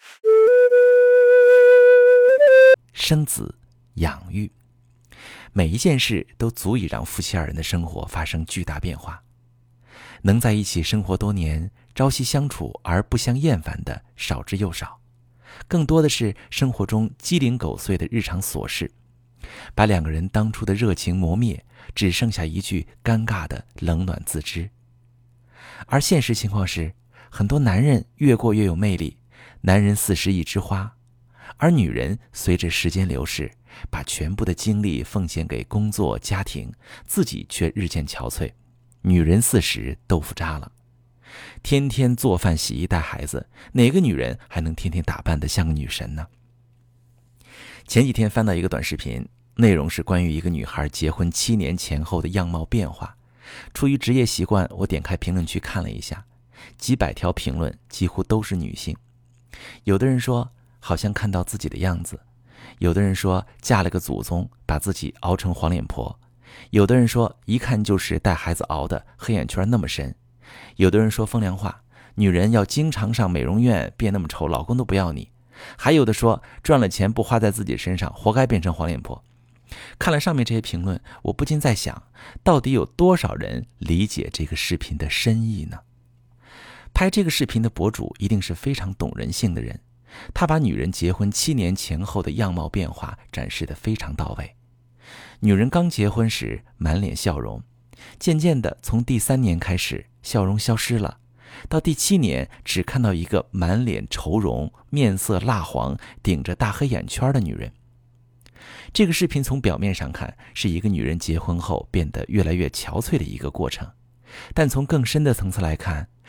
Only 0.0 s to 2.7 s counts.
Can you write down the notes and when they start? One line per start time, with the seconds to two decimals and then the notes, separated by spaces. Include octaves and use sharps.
0.25 A4
0.48 B4
0.71 B4
2.29 C5
2.39 D5
2.48 C5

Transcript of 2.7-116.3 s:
生子、养育，每一件事都足以让夫妻二人的生活发生巨大变化。能在一起生活多年、朝夕相处而不相厌烦的少之又少，更多的是生活中鸡零狗碎的日常琐事，把两个人当初的热情磨灭，只剩下一句尴尬的冷暖自知。而现实情况是，很多男人越过越有魅力，男人四十一枝花。而女人随着时间流逝，把全部的精力奉献给工作、家庭，自己却日渐憔悴。女人四十豆腐渣了，天天做饭、洗衣、带孩子，哪个女人还能天天打扮的像个女神呢？前几天翻到一个短视频，内容是关于一个女孩结婚七年前后的样貌变化。出于职业习惯，我点开评论区看了一下，几百条评论几乎都是女性。有的人说。好像看到自己的样子，有的人说嫁了个祖宗，把自己熬成黄脸婆；有的人说一看就是带孩子熬的，黑眼圈那么深；有的人说风凉话，女人要经常上美容院，变那么丑，老公都不要你；还有的说赚了钱不花在自己身上，活该变成黄脸婆。看了上面这些评论，我不禁在想，到底有多少人理解这个视频的深意呢？拍这个视频的博主一定是非常懂人性的人。他把女人结婚七年前后的样貌变化展示得非常到位。女人刚结婚时满脸笑容，渐渐的从第三年开始笑容消失了，到第七年只看到一个满脸愁容、面色蜡黄、顶着大黑眼圈的女人。这个视频从表面上看是一个女人结婚后变得越来越憔悴的一个过程，但从更深的层次来看，